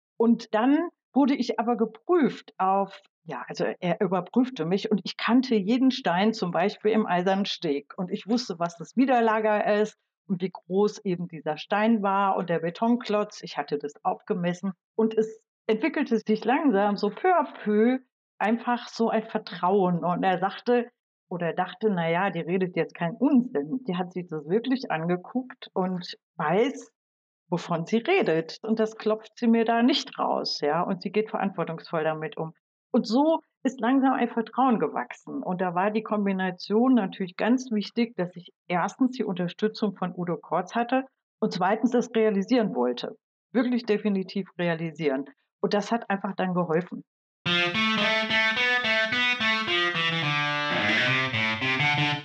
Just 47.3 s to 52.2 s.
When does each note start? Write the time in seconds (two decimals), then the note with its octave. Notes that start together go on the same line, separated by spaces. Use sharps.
47.46 F3
47.75 A3
47.98 G#3
48.02 A3
48.30 A3
48.57 B3
48.84 A3
49.12 B3
49.40 A3
49.68 F3
49.95 E3
50.12 E3
50.23 D3
50.70 F2
50.80 G#2
50.88 A2
50.97 B2
51.06 C3
51.33 A2
51.62 C3
51.80 D3
51.98 D3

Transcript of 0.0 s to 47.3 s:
Und dann wurde ich aber geprüft auf, ja, also er überprüfte mich und ich kannte jeden Stein zum Beispiel im Eisernen Steg und ich wusste, was das Widerlager ist und wie groß eben dieser Stein war und der Betonklotz. Ich hatte das aufgemessen und es entwickelte sich langsam so peu à peu einfach so ein Vertrauen und er sagte, oder dachte, na ja, die redet jetzt kein Unsinn. Die hat sich das wirklich angeguckt und weiß, wovon sie redet. Und das klopft sie mir da nicht raus, ja. Und sie geht verantwortungsvoll damit um. Und so ist langsam ein Vertrauen gewachsen. Und da war die Kombination natürlich ganz wichtig, dass ich erstens die Unterstützung von Udo Kortz hatte und zweitens das realisieren wollte. Wirklich definitiv realisieren. Und das hat einfach dann geholfen.